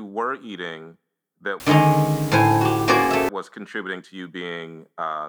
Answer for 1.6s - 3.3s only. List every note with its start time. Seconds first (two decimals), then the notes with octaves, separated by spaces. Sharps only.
1.66 D3 D#3 G#3 C#4 D#4
2.32 A2 C5 G#5
2.61 F#4 G4
2.88 A#3 C#4 F#4 G#4 C5 D5
3.10 A3 E5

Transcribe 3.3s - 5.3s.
was contributing to you being uh,